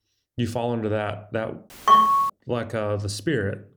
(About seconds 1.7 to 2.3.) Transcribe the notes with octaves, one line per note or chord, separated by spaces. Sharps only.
C#6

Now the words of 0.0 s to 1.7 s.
you fall into that that